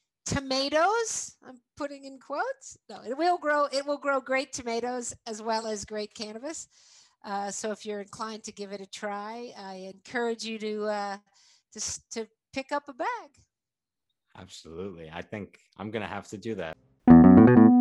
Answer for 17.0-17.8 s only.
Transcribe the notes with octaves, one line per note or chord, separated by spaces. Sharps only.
E2 B3
F#2
A2
B2
A2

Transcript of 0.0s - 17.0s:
tomatoes. I'm putting in quotes. No, it will grow. It will grow great tomatoes as well as great cannabis. Uh, so if you're inclined to give it a try, I encourage you to uh, to, to pick up a bag. Absolutely. I think I'm going to have to do that.